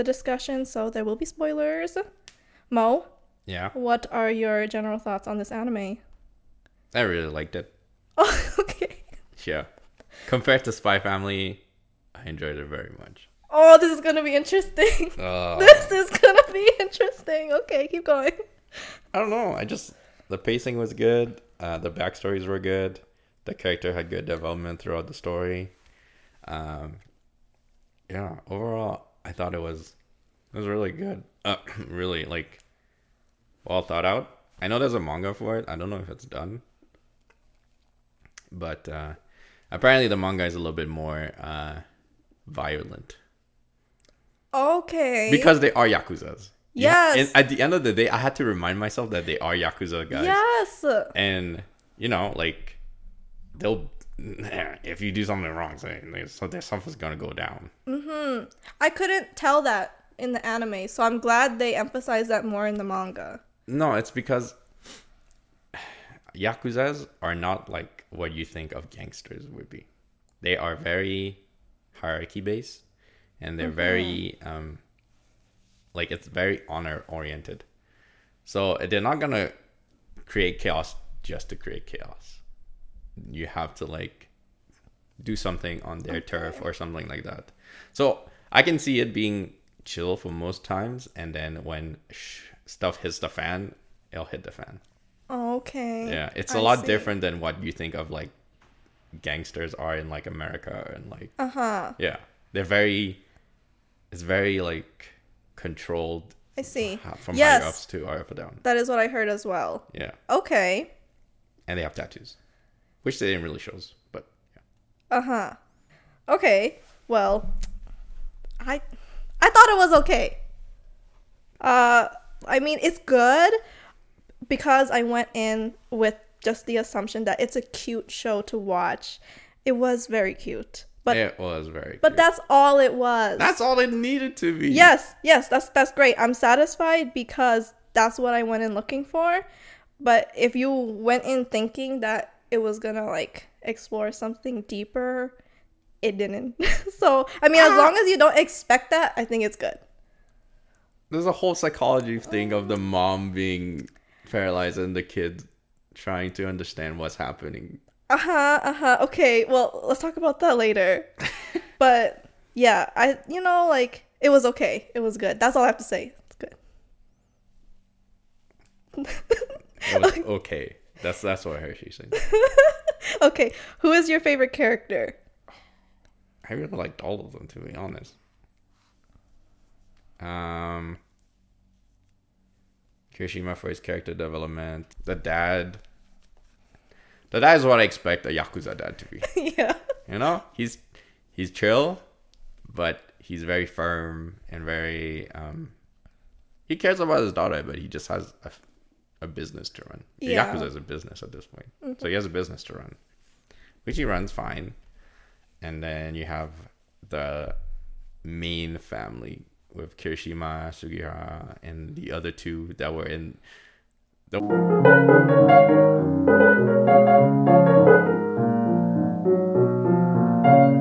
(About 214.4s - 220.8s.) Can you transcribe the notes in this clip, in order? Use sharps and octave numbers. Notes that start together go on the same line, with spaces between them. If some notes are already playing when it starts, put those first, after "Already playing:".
Already playing: G#2
F3 A#4
G#4
C#3
B4
A#4
D#3 G#4 B4
A#4 C#5
G#2
C#5 F5
D#3 A#4 C#5
F#2
G#3 G#4 B4
B4
A#4
B2
A#4 C#5
G#3 C#5 F5
C#5 F5
C#3
F3 C#5 F5
A#4 C#5
G#2
G#4 B4
G#3 A#4
A#2
F3
G#2
F#3
B2
F3
A#2
C#3 C#5 F5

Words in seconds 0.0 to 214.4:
discussion, so there will be spoilers. Mo, Yeah, what are your general thoughts on this anime? I really liked it. Oh, okay. Yeah, compared to Spy Family, I enjoyed it very much. Oh, this is gonna be interesting. Uh, this is gonna be interesting. Okay, keep going. I don't know. I just the pacing was good. Uh, the backstories were good. The character had good development throughout the story. Um, yeah, overall, I thought it was it was really good. Uh, really like well thought out. I know there's a manga for it. I don't know if it's done, but uh, apparently the manga is a little bit more uh, violent Okay. because they are yakuzas. Yeah, Yes. and at the end of the day, I had to remind myself that they are yakuza guys yes. and you know like they'll if you do something wrong so there's, so there's something's gonna go down Mm-hmm. I couldn't tell that in the anime, so I'm glad they emphasize that more in the manga. no it's because yakuzas are not like what you think of gangsters would be. They are very hierarchy based and they're very um like it's very honor oriented. So they're not gonna create chaos just to create chaos. You have to like do something on their turf or something like that. So I can see it being chill for most times, and then when sh- stuff hits the fan, it'll hit the fan. Okay. Yeah, it's a I lot see. different than what you think of like gangsters are in like America and like Uh huh. yeah, they're very. It's very like controlled I see. from yes, higher ups to higher up down. that is what I heard as well. Yeah, Okay. and they have tattoos, which they didn't really shows, but yeah. Uh huh. Okay. Well, I I thought it was okay. Uh, I mean, it's good because I went in with just the assumption that it's a cute show to watch. It was very cute, but it was very. but cute. that's all it was. That's all it needed to be. Yes, yes, that's that's great. I'm satisfied because that's what I went in looking for. But if you went in thinking that it was gonna like explore something deeper, it didn't. so I mean, as ah. long as you don't expect that, I think it's good. There's a whole psychology thing of the mom being paralyzed and the kid trying to understand what's happening. Uh huh. Uh huh. Okay. Well, let's talk about that later. but yeah, I you know like it was okay. It was good. That's all I have to say. It's good. It was okay. That's that's what I heard she saying. okay. Who is your favorite character? I really liked all of them to be honest. Um Kirishima for his character development. The dad. The dad is what I expect a Yakuza dad to be. yeah. You know, he's he's chill, but he's very firm and very um. He cares about his daughter, but he just has a, a business to run. Yeah. Yakuza is a business at this point, so he has a business to run, which he runs fine. And then you have the main family with Kirishima, Sugihara, and the other two that were in the